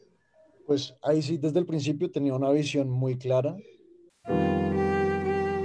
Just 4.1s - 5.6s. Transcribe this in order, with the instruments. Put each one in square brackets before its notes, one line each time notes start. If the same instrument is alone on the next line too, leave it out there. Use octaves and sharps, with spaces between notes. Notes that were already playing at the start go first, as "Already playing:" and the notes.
[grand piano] F2 D#3 G3 B3 [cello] F4
[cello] G4
G4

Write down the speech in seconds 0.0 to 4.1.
Pues ahí sí, desde el principio tenía una visión muy clara.